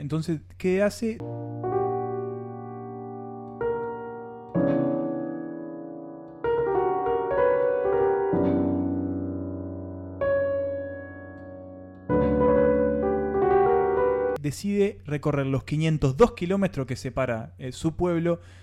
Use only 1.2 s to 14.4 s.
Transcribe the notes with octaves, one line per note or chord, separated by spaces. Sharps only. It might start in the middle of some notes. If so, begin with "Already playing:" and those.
Already playing: A#2 A#3 D4
F#4
G4
A#4
C#3 E3 B3 D4 C#5
A#4
A#4
G4
F#4
A#4
C#5
B4
G4
A#4
G4
F#2 E3 B3 D4
C#5
D2 D3 F#3 C#4 B4
B4
C#5
B4
G4
G4
F#4
G4
A#4
B4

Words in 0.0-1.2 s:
Entonces, ¿qué hace?